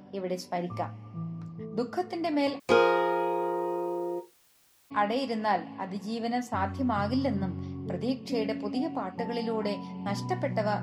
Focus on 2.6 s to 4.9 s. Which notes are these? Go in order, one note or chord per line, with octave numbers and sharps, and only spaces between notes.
F3 G#4 A#4